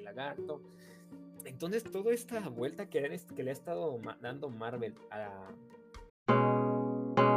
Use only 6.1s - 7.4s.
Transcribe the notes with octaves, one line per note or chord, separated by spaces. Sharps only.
B2 G#3 C#4
B2 G#3 C#4